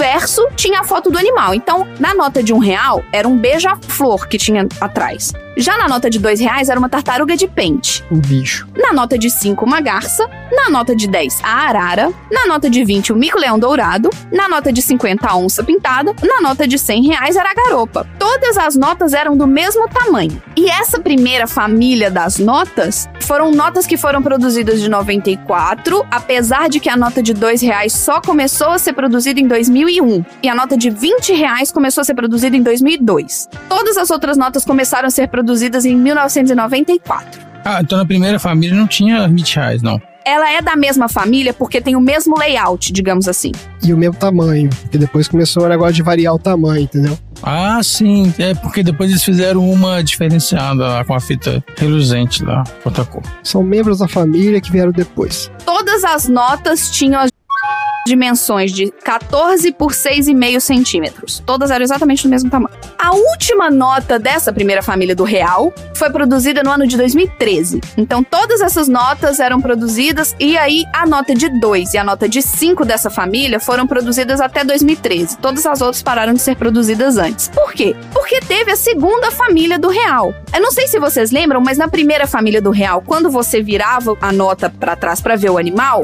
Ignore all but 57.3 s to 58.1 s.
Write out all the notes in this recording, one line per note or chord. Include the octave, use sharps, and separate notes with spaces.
C#6
G6
G#5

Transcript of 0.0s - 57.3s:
verso tinha a foto do animal. Então, na nota de um real era um beija-flor que tinha atrás. Já na nota de dois reais era uma tartaruga de pente. O bicho. Na nota de 5, uma garça. Na nota de 10, a arara. Na nota de 20, o mico-leão dourado. Na nota de 50, a onça pintada. Na nota de 100 reais era a garopa. Todas as notas eram do mesmo tamanho. E essa primeira família das notas foram notas que foram produzidas de 94, apesar de que a nota de 2 reais só começou a ser produzida em 2001. E a nota de 20 reais começou a ser produzida em 2002. Todas as outras notas começaram a ser produzidas em 1994. Ah, então na primeira família não tinha 20 reais, não. Ela é da mesma família porque tem o mesmo layout, digamos assim. E o mesmo tamanho. Porque depois começou o negócio de variar o tamanho, entendeu? Ah, sim. É porque depois eles fizeram uma diferenciada lá com a fita reluzente lá, outra cor. São membros da família que vieram depois. Todas as notas tinham as